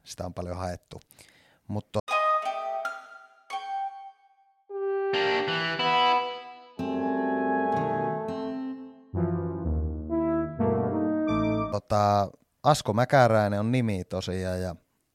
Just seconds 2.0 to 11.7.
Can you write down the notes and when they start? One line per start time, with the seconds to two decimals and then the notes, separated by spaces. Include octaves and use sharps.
2.08 D#5 G#5 C6 D#6
2.42 A3 G4
2.85 F6
3.50 G5 C#6
4.71 G4
5.14 A#3 D4
5.48 E3
5.80 B3 E4
6.79 F#2 G3 A3 C4 G#5
7.72 B2 D#3
8.28 C4
9.13 F#2 E3 F3
9.64 D#2
10.10 E4
10.58 G2 B2 A3 A#3
10.90 D#4
11.27 A1 A3 D6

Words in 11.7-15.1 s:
tota, Asko Mäkäräinen on nimi tosiaan ja